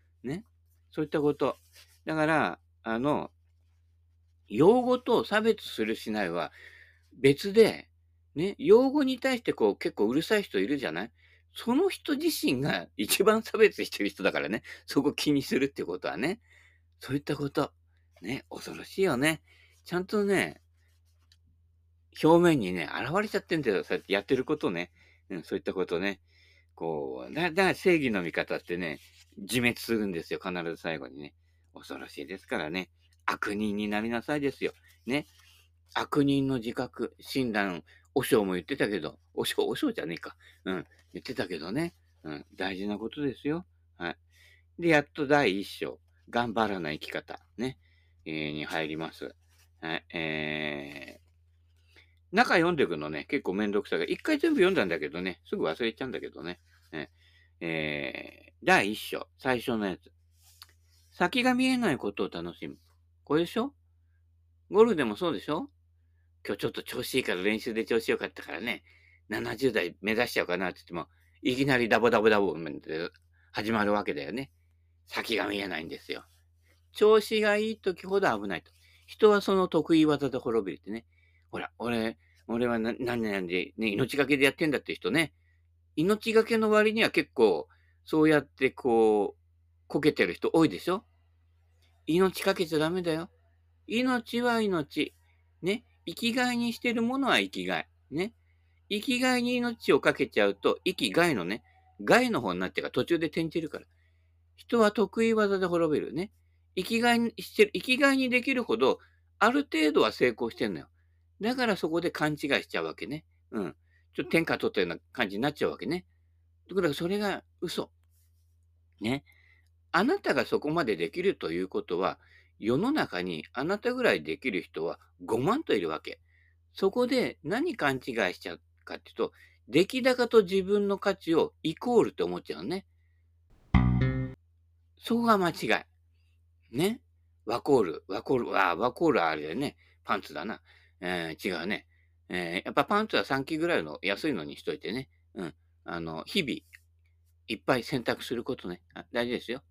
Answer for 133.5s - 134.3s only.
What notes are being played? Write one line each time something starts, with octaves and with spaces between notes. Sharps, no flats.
B1
C3